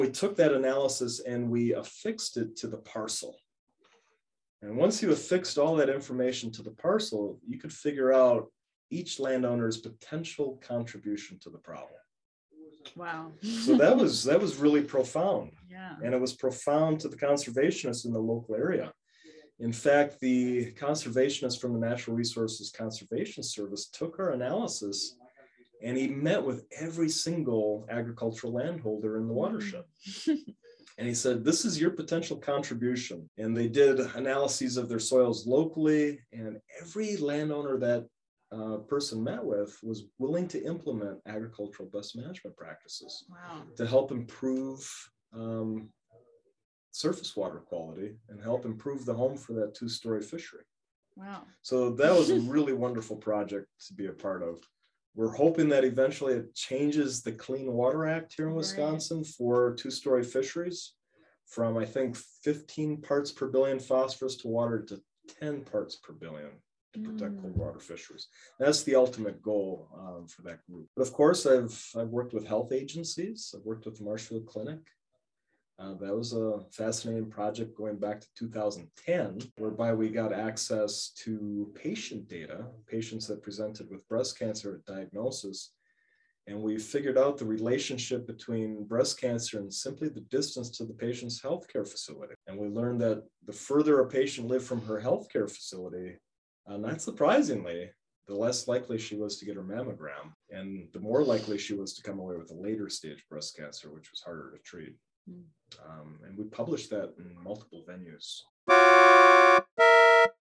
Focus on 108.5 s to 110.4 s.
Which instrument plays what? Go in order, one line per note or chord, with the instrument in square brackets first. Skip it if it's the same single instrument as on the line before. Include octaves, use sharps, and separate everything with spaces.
[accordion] F4 F#4 C#5 D6
A#4 E5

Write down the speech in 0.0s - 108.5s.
we took that analysis and we affixed it to the parcel. And once you affixed all that information to the parcel, you could figure out each landowner's potential contribution to the problem. Wow. So that was that was really profound. yeah. And it was profound to the conservationists in the local area. In fact, the conservationist from the Natural Resources Conservation Service took our analysis and he met with every single agricultural landholder in the mm-hmm. watershed. And he said, This is your potential contribution. And they did analyses of their soils locally, and every landowner that uh, person met with was willing to implement agricultural best management practices Wow. to help improve um, surface water quality and help improve the home for that two story fishery. Wow. So that was a really wonderful project to be a part of. We're hoping that eventually it changes the Clean Water Act here in Right. Wisconsin for two-story fisheries from, I think, 15 parts per billion phosphorus to water to 10 parts per billion to protect Mm. cold water fisheries. That's the ultimate goal um, for that group. But of course, I've I've worked with health agencies. I've worked with the Marshfield Clinic. Uh, that was a fascinating project going back to 2010, whereby we got access to patient data, patients that presented with breast cancer at diagnosis. And we figured out the relationship between breast cancer and simply the distance to the patient's healthcare facility. And we learned that the further a patient lived from her healthcare facility, uh, not surprisingly, the less likely she was to get her mammogram, and the more likely she was to come away with a later stage breast cancer, which was harder to treat. Mm. Um, and we published that in multiple venues.